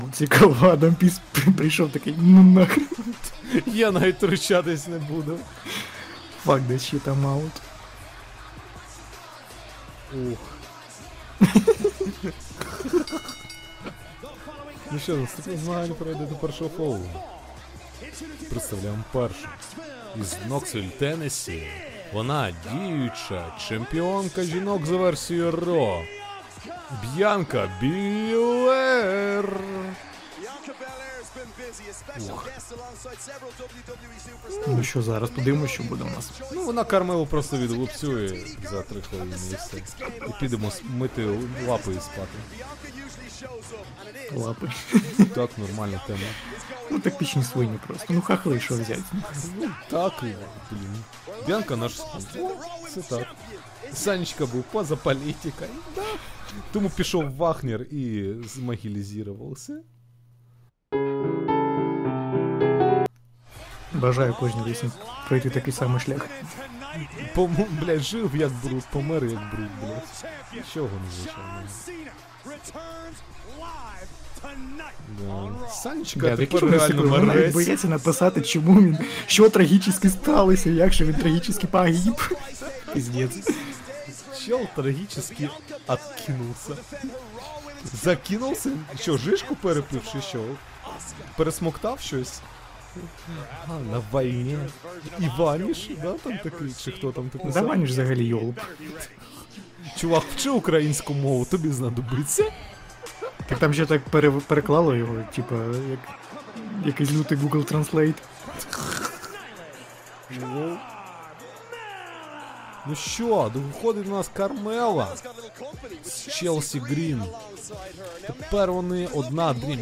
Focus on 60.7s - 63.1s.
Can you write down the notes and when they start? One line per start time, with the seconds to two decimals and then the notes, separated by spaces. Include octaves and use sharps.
60.92 C#3 G#4
61.20 E3 G3
61.48 C#3 A4
61.77 E3 G3
62.05 C3
62.32 E3 G3
62.60 C3 G#4
62.80 F#4
62.89 G3